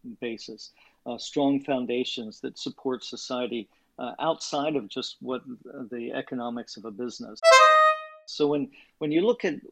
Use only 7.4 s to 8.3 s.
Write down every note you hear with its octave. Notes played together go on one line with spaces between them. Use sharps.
E5
C5
D#5